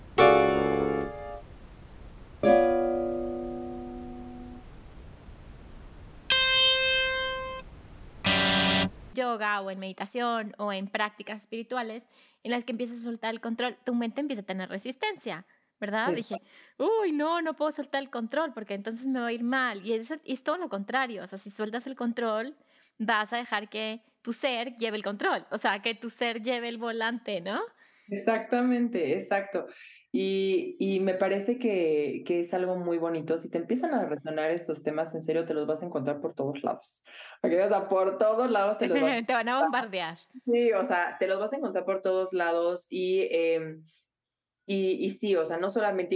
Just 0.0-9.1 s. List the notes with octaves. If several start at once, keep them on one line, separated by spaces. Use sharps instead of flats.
C#2 F#4 G#4 A4 D5 F5 D6
B3 F4 C#5 D5
C5
F#2 G3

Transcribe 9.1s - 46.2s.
yoga o en meditación o en prácticas espirituales, en las que empiezas a soltar el control, tu mente empieza a tener resistencia, ¿verdad? Dije, uy, no, no puedo soltar el control porque entonces me va a ir mal. Y es, es todo lo contrario, o sea, si sueltas el control, vas a dejar que tu ser lleve el control, o sea, que tu ser lleve el volante, ¿no? Exactamente, exacto. Y, y me parece que, que, es algo muy bonito. Si te empiezan a resonar estos temas, en serio, te los vas a encontrar por todos lados. O sea, por todos lados te los vas Te van a bombardear. Sí, o sea, te los vas a encontrar por todos lados y... Eh, y, y, sí, o sea, no solamente